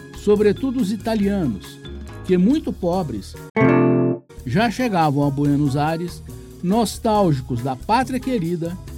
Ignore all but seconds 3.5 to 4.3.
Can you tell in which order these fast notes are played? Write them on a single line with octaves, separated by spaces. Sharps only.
A3 C3 F3 D4